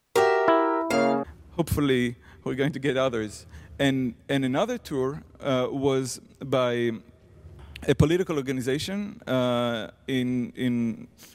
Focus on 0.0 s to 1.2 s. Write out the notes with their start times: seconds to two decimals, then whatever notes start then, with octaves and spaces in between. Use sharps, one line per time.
0.16 F#4 G4 A#4 E5
0.48 E4
0.90 C#3 A#3 F5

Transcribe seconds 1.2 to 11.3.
Hopefully, we're going to get others. And and another tour uh, was by a political organization uh, in in